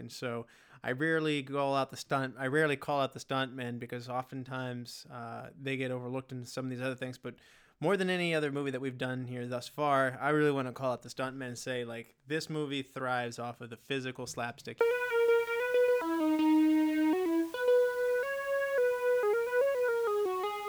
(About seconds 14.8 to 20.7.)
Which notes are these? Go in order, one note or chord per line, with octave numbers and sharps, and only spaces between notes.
A#4
B4
A#4
A#4
A#4
B4
B4
B4
E4
D#4
D#4
F#4
E4
B4
B4
C#5
B4
G#4
A#4
B4
C#5
B4
A#4
G#4
F#4
G#4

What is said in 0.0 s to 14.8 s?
And so I rarely call out the stunt. I rarely call out the stuntmen because oftentimes uh, they get overlooked in some of these other things. But more than any other movie that we've done here thus far, I really want to call out the stuntmen and say like this movie thrives off of the physical slapstick